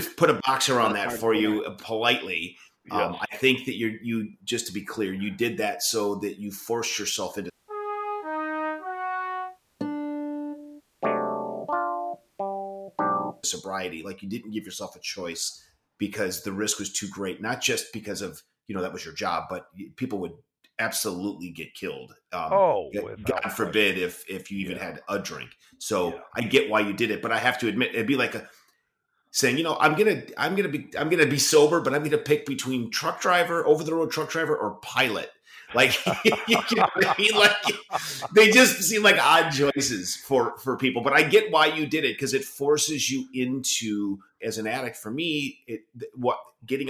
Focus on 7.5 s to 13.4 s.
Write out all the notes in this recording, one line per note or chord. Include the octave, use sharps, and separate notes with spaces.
G#4
D#4
F#4
D4
C3 F#3 G#3 A3 D4
D4 F4
G3
B1 G#2 D4 G4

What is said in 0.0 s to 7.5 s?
put a box around that for you uh, politely, um, I think that you you just to be clear, you did that so that you forced yourself into